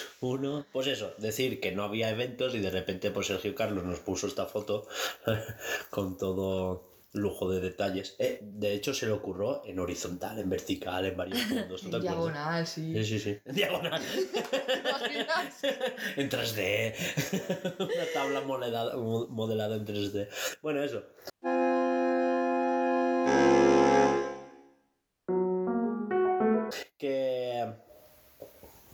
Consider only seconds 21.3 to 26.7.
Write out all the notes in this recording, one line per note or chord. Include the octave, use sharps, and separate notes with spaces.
C4 F4 G#5
C#2
F#3
A#3
G#3
F#4
F#5
A3
B4